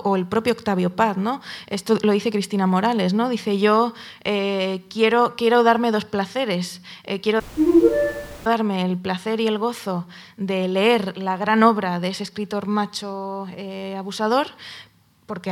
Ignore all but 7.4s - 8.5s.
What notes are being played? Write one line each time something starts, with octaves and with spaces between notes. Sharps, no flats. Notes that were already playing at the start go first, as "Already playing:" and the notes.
D#4
F4
E4
A#4
D5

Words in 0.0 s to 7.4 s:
o el propio Octavio Paz, ¿no? Esto lo dice Cristina Morales, ¿no? Dice yo quiero, quiero darme dos placeres, quiero